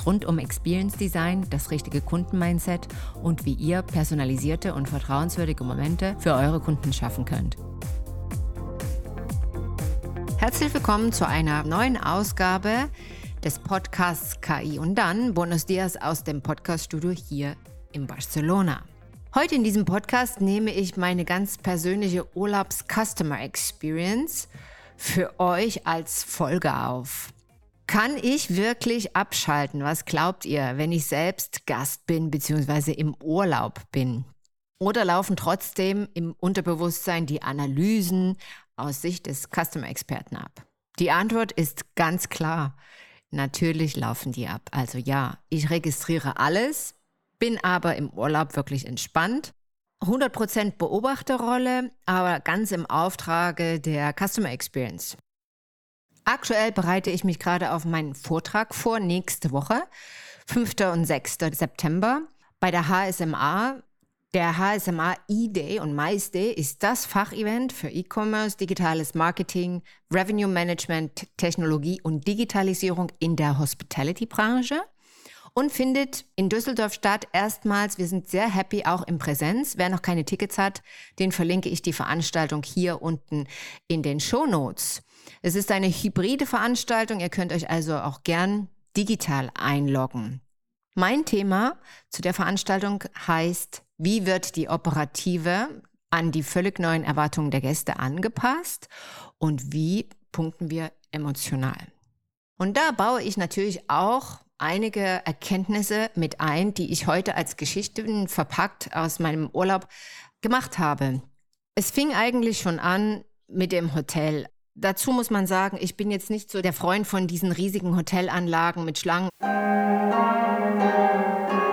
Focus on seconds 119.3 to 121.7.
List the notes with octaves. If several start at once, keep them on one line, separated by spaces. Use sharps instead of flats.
G#3 F4 G#4 C5 G5
A#3 C5 F5 A#5 C#6
G#3
G#3 G4 C5 G5 A#5
G3
F4 G#4 C#5 G#5